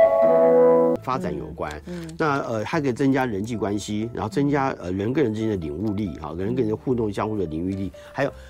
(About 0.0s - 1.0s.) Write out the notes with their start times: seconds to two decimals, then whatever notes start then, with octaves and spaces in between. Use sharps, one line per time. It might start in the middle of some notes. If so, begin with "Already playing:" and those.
Already playing: C#4 E5
0.22 E3 B3 E4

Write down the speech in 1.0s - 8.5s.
发展有关，嗯，那呃，还可以增加人际关系，然后增加呃人跟人之间的领悟力，哈，人跟人互动相互的领悟力，还有